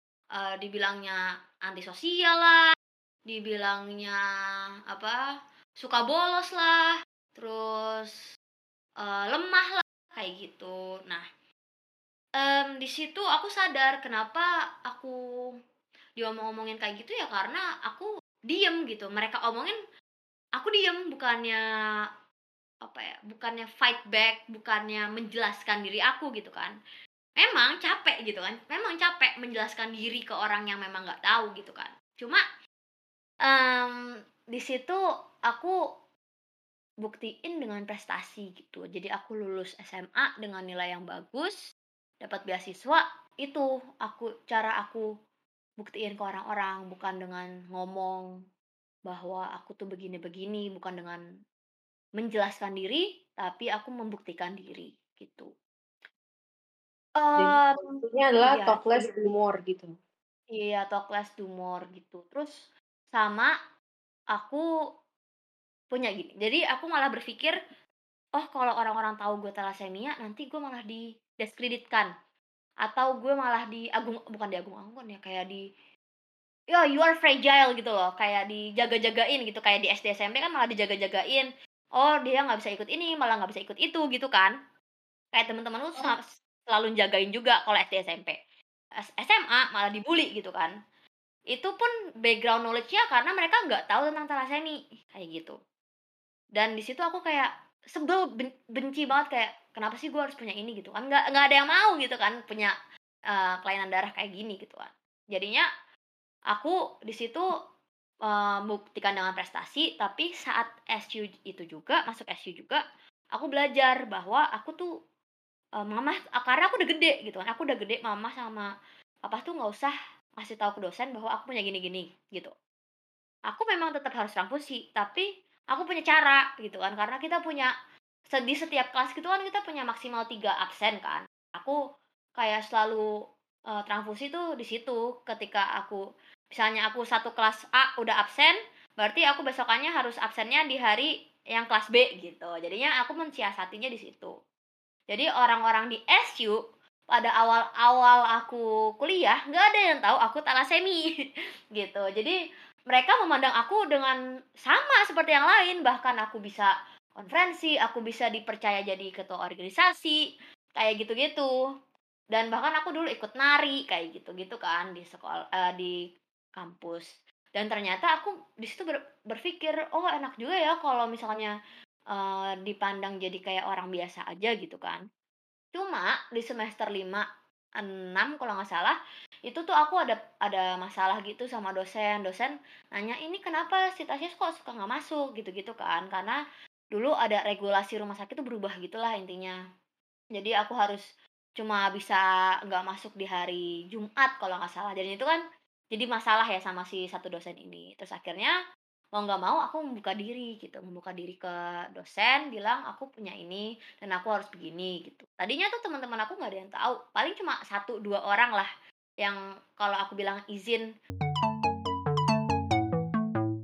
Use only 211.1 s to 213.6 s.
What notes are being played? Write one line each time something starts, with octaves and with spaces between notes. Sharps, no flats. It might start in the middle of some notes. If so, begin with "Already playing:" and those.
Already playing: F#2
D3 F#5
B5
A3 A5
F#2 G#5
F#2 B5
D3
B5
A3 A5
F#2 G#5
A2 F#5
E3
A3
A2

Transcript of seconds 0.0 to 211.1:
eee, dibilangnya antisosial lah, dibilangnya apa, suka bolos lah, terus, eee, lemah lah, kayak gitu. Nah, mmm, di situ aku sadar kenapa aku diomong-omongin kayak gitu ya karena aku diem gitu. Mereka omongin, aku diem, bukannya apa ya, bukannya fight back, bukannya menjelaskan diri aku gitu kan. Memang capek gitu kan, memang capek menjelaskan diri ke orang yang memang nggak tahu gitu kan. Cuma, mmm, di situ aku buktiin dengan prestasi gitu. Jadi aku lulus SMA dengan nilai yang bagus, dapat beasiswa, itu aku cara aku buktiin ke orang-orang, bukan dengan ngomong bahwa aku tuh begini-begini, bukan dengan menjelaskan diri, tapi aku membuktikan diri, gitu. Jadi Mmm, solusinya adalah iya. talk less, do more gitu. Iya, talk less, do more gitu. Terus sama aku punya gini, jadi aku malah berpikir, "Oh, kalau orang-orang tahu gue thalassemia, nanti gue malah didiskreditkan, atau gue malah diagung bukan diagung-agungkan ya, kayak di ya you are fragile gitu loh, kayak dijaga-jagain gitu, kayak di SD, SMP kan malah dijaga-jagain, oh dia nggak bisa ikut ini, malah nggak bisa ikut itu, gitu kan. Kayak temen-temenku sa selalu jagain juga kalau SD, SMP. SMA malah dibully gitu kan. Itu pun background knowledge-nya karena mereka nggak tahu tentang thalassemia, kayak gitu. Dan di situ aku kayak sebel, ben benci banget kayak, "Kenapa sih gue harus punya ini?" Gitu kan, nggak nggak ada yang mau gitu kan punya, eee, kelainan darah kayak gini gitu kan. Jadinya aku di situ, membuktikan dengan prestasi, tapi saat SU itu juga, masuk SU juga, aku belajar bahwa aku tuh, eee, mama karena aku udah gede gitu kan, aku udah gede, mama sama papa tuh nggak usah ngasih tahu ke dosen bahwa aku punya gini-gini, gitu. Aku memang tetap harus transfusi, tapi aku punya cara gitu kan, karena kita punya di setiap kelas gitu kan kita punya maksimal 3 absen kan. Aku kayak selalu, eee, transfusi tuh di situ, ketika aku misalnya aku satu kelas A udah absen, berarti aku besokannya harus absennya di hari yang kelas B gitu. Jadinya aku mensiasatinya di situ. Jadi orang-orang di SU pada awal-awal aku kuliah, nggak ada yang tahu aku thalassemia gitu. Jadi mereka memandang aku dengan sama seperti yang lain, bahkan aku bisa konferensi, aku bisa dipercaya jadi ketua organisasi, kayak gitu-gitu. Dan bahkan aku dulu ikut nari, kayak gitu-gitu kan di sekol eee, di kampus. Dan ternyata aku di situ ber berpikir, "Oh enak juga ya kalau misalnya, eee, dipandang jadi kayak orang biasa aja," gitu kan. Cuma di semester 5 6 kalau nggak salah, itu tuh aku ada ada masalah gitu sama dosen. Dosen nanya, "Ini kenapa si Tasya kok suka nggak masuk?" Gitu-gitu kan. Karena dulu ada regulasi rumah sakit tuh berubah gitulah intinya. Jadi aku harus cuma bisa nggak masuk di hari Jumat kalau nggak salah. Dan itu kan jadi masalah ya sama si satu dosen ini. Terus akhirnya mau nggak mau aku membuka diri gitu, membuka diri ke dosen, bilang aku punya ini dan aku harus begini gitu. Tadinya tuh teman-teman aku nggak ada yang tahu, paling cuma satu dua orang lah yang kalau aku bilang izin